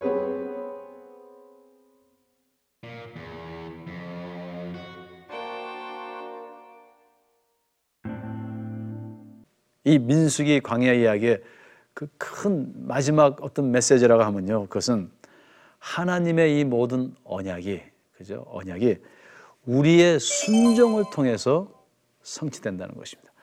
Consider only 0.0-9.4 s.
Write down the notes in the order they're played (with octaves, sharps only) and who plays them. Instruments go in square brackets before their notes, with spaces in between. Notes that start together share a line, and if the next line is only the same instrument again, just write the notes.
[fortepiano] B3 C4 G#4 B4 C#5
[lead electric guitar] A#2
E2
F2
F#4
[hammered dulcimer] A#3 D5 [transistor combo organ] D4 F#4 C5 [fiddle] G5 A5
[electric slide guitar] A2 C4 D4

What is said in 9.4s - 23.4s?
이 민수기 광야 이야기의 그큰 마지막 어떤 메시지라고 하면요. 그것은 하나님의 이 모든 언약이 그죠? 언약이 우리의 순종을 통해서 성취된다는 것입니다.